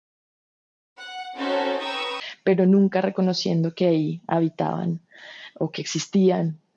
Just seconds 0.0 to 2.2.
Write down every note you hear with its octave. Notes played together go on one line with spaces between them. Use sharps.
F#5
C4 C#4 D#4 F#4 A4 C5
B4 G5 A#5 C#6 D#6 E6